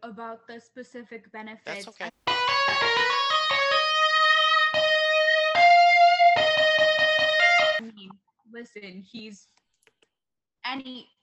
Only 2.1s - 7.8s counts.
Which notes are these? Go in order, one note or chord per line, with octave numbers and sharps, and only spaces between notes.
B4
C#5
C#5
A#4
B4
C#5
D#5
C#5
D#5
D#5
F5
D#5
D#5
D#5
D#5
D#5
F5
D#5